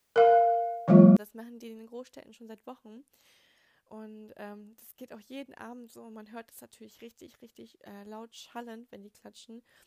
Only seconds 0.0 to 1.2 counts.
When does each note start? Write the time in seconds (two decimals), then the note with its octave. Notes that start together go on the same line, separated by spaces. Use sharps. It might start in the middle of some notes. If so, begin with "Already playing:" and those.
0.16 A#4 F5
0.88 E3 F#3 G#3 A#3 F4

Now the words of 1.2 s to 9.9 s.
Das machen die in den Großstädten schon seit Wochen. Und ähm, das geht auch jeden Abend so. Man hört es natürlich richtig, richtig äh, laut schallend, wenn die klatschen.